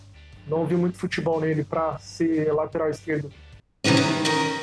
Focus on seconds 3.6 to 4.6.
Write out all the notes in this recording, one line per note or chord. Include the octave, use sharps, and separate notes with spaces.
C3 D#3 E3 G3 C#4
D#3
D#3 C#4 A#4